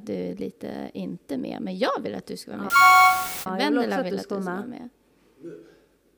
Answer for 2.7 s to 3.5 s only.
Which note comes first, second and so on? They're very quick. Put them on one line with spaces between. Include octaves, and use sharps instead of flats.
F6 C#6 F#5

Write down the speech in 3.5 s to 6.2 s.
Ja, vill Vendela vill du att ska du ska vara vara med. med.